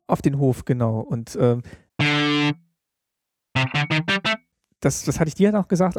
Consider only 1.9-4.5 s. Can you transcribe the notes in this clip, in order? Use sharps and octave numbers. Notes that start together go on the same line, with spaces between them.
D3
C3
D3
D#3
G3
A3